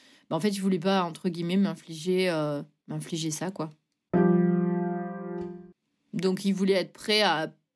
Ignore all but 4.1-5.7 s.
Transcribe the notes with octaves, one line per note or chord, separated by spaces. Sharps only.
F3 G3 G4